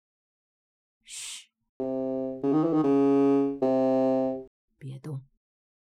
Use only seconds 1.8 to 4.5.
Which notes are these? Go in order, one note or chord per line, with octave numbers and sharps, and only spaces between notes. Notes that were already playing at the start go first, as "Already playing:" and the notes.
Already playing: C3
C#3
D#3
E3
D#3
C#3
C3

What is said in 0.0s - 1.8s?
嘘，